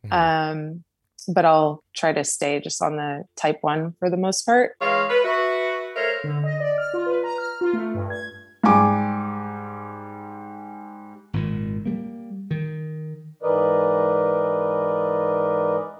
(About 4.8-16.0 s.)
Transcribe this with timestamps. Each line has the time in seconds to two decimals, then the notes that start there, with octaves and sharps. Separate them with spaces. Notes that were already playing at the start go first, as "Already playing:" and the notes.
4.81 E3 G#3 C#5 F5
5.09 B4
5.24 F#4 B4 E5
5.96 A3 A#4 C5 C#5 E5 F5
6.24 D3
6.44 D#5
6.60 D5
6.78 F6
6.94 F4
7.06 B4
7.24 A#5
7.38 F6
7.61 F4
7.73 A3
7.94 G2
8.10 G#6
8.64 G#2 G3 G#5 D6
11.33 G#1 G2 A#2 D#3
11.86 G3 A#3
12.51 D#3
13.42 G#2 E3 A#4 B4 D5 D#5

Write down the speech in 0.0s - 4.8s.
Mhm. Um, but I'll try to stay just on the type 1 for the most part.